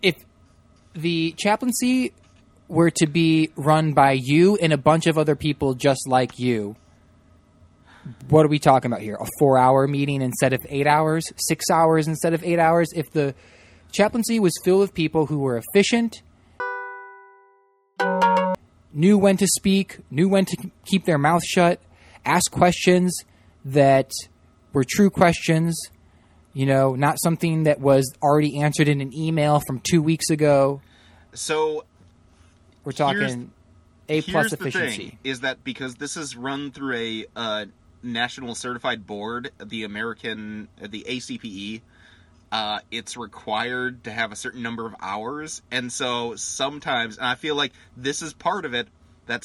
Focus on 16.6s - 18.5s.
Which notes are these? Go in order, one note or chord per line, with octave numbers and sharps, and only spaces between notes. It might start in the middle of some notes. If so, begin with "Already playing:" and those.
Already playing: G4 B4
F#3 G4 B4
A#4 C#5
C#5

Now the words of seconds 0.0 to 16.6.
if the chaplaincy were to be run by you and a bunch of other people just like you, what are we talking about here? A four-hour meeting instead of eight hours? Six hours instead of eight hours? If the chaplaincy was filled with people who were efficient,